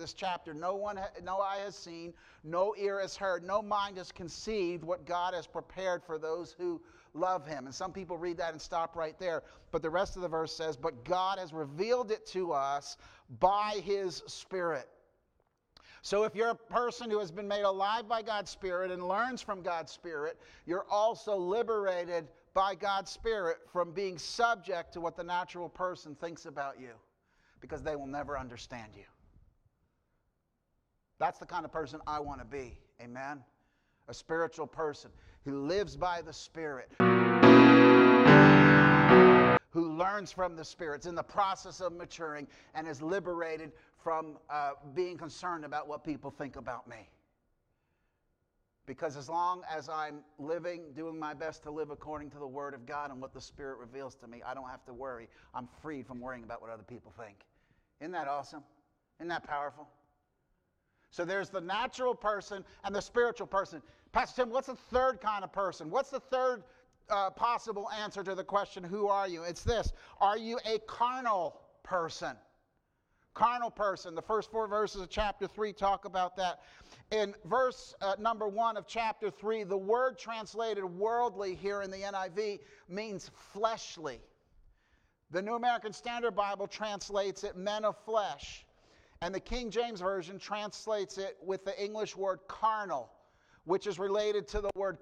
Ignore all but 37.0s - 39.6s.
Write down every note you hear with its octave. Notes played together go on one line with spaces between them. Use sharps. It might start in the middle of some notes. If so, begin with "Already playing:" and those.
Already playing: A#2 F#3 B3 F#4
B2 A#3 C#4 E4
E2 D3 G3
B1 B2 F#3